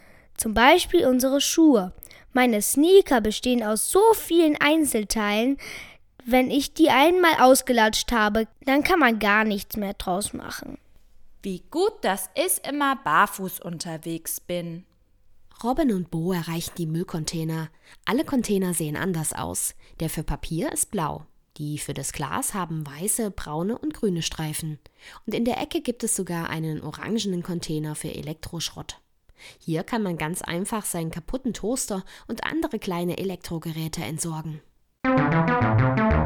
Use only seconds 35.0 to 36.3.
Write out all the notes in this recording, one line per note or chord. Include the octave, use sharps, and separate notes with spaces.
C4
D3
E3
B3
A2
C3
A3
D#2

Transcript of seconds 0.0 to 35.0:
Zum Beispiel unsere Schuhe. Meine Sneaker bestehen aus so vielen Einzelteilen, wenn ich die einmal ausgelatscht habe, dann kann man gar nichts mehr draus machen. Wie gut, dass ich immer barfuß unterwegs bin. Robin und Bo erreichen die Müllcontainer. Alle Container sehen anders aus. Der für Papier ist blau. Die für das Glas haben weiße, braune und grüne Streifen. Und in der Ecke gibt es sogar einen orangenen Container für Elektroschrott. Hier kann man ganz einfach seinen kaputten Toaster und andere kleine Elektrogeräte entsorgen.